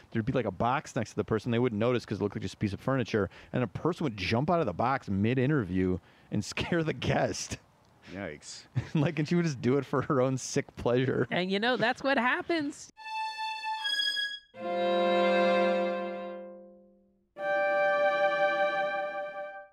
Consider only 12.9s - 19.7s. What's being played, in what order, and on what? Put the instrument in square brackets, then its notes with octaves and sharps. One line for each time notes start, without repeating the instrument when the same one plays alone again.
[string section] A5
G#6
[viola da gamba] G3 F4 C5
[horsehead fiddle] D5 G5